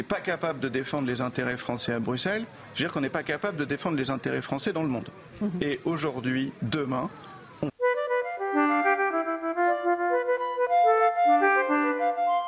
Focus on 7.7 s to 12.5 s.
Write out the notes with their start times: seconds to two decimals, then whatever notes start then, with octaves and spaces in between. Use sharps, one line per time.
7.81 B4
7.95 D5
8.09 B4
8.24 F5
8.38 G4
8.53 D4
8.68 F5
8.82 G4
8.96 G4
9.10 E4
9.24 E4
9.39 E4
9.53 F4
9.67 D5
9.82 F4
9.96 F4
10.10 B4
10.26 B4
10.39 B5
10.54 B4
10.68 F5
10.83 A4
10.98 F5
11.11 F5
11.26 D4
11.40 G4
11.55 C5
11.69 D4
11.83 B4
11.97 F5
12.12 F5
12.27 C6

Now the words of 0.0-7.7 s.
pas capable de défendre les intérêts français à Bruxelles, je veux dire qu'on n'est pas capable de défendre les intérêts français dans le monde. Mhm. Et aujourd'hui, demain, on